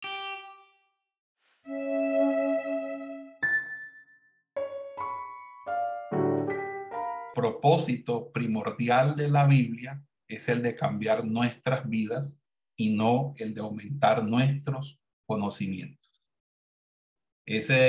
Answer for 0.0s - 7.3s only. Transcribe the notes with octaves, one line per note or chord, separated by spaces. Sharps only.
G4
C#4 E5
A6
C#5
B5 C#6
D5 F5
A2 D3 F#3 G3 A3 F#4
G4 B6
A#4 F5 A#5 B5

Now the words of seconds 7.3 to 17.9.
propósito primordial de la Biblia es el de cambiar nuestras vidas y no el de aumentar nuestros conocimientos. Esa